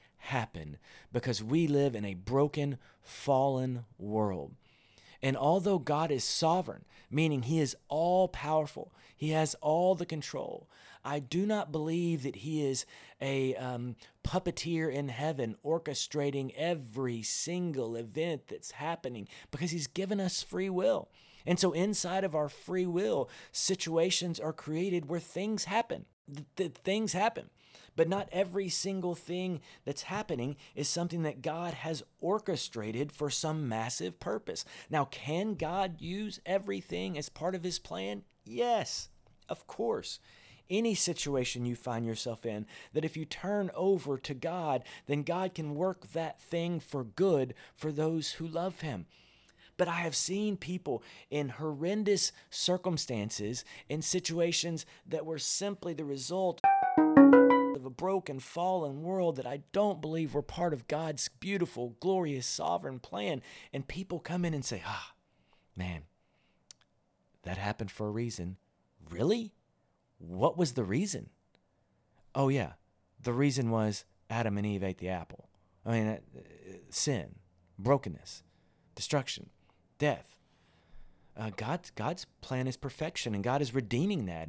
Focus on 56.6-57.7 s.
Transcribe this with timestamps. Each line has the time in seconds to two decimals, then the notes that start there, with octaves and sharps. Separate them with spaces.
56.64 G5
56.83 F#5
56.98 D#4
57.17 C#4
57.33 B4
57.50 B5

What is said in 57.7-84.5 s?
of a broken, fallen world that I don't believe were part of God's beautiful, glorious, sovereign plan. And people come in and say, ah, man, that happened for a reason. Really? What was the reason? Oh, yeah. The reason was Adam and Eve ate the apple. I mean, uh, sin, brokenness, destruction, death. Uh, God, God's plan is perfection, and God is redeeming that.